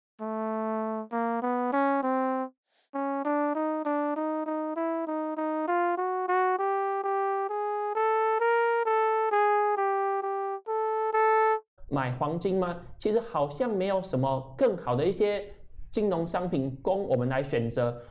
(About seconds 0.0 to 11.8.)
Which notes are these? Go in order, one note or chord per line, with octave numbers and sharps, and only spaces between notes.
A3
A#3
B3
C#4
C4
C#4
D4
D#4
D4
D#4
D#4
E4
D#4
D#4
F4
F#4
F#4
G4
G4
G#4
A4
A#4
A4
G#4
G4
G4
A4
A4